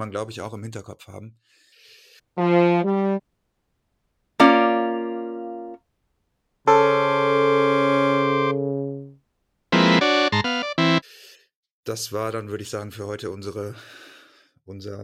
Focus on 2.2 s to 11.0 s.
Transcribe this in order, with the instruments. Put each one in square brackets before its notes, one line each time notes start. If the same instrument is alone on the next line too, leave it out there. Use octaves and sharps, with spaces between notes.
[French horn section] F3
G3
[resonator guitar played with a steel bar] A#3 C#4 F4 D5
[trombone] C#3 [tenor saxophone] C#4 [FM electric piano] A4 [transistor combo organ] C5 C6 D6
[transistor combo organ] F3 G#3 A#3 C4 E4 B4
D4 F#4 C#5 D5
G#2 A5 A#5 C6
B3 F5
D5
E3 C4 E4